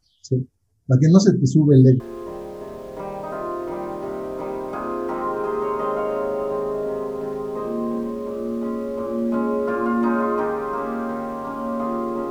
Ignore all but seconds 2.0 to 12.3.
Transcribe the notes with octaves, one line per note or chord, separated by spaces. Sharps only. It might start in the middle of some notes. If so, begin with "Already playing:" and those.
Already playing: C3 F4 G#4
D#3 G3
C3
D#3 G3
D#4
C3 F4
D#3 G3
C3
D#3 G3
C3 F4 G#4
D#3 G#3 C4 G4 A#4
C3 G#4 C5
A#4 C#5
D#3 G#3 C4 C5 D#5
C#5 F5
C3
D#3 G#3 C4
C3
D#3 G#3 C4
A#2 C5 D#5
G#3 C#4
A#2
G#3 C#4
A#2
G#3 C#4
A#2 F4
F4
G#3 C#4 D#4
F4
D#3 D#4 G4
A#3 C#4
D#3
A#3 C#4
D#3 F4 G#4
A#3 C#4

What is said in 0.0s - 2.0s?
¿sí? Para que no se te sube el ego,